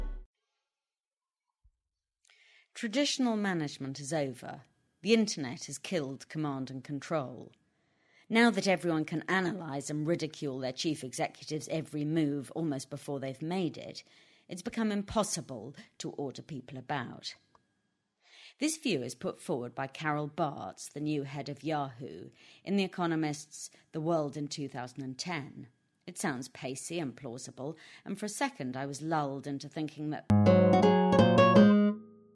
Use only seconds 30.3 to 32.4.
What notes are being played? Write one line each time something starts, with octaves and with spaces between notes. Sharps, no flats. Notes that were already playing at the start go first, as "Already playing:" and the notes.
Already playing: G#2
F#3 C5
F#4
F#3 G#4
C#5
A#2 C5
C#5
G#3 C5